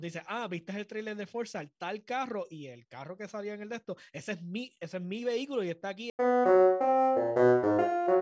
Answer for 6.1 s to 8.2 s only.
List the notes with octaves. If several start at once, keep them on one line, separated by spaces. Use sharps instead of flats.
B3
F#3
C4
A#2
B2
G#2
F4
F#3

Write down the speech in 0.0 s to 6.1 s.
repente dice, ah, viste el trailer de Forza, el tal carro, y el carro que salía en el de esto, ese es mi, ese es mi vehículo y está aquí,